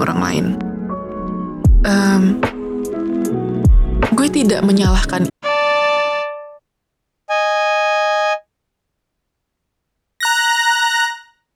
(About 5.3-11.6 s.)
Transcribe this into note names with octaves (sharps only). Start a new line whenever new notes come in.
D5 A5
D#5 G#5
A#5 F#6 A#6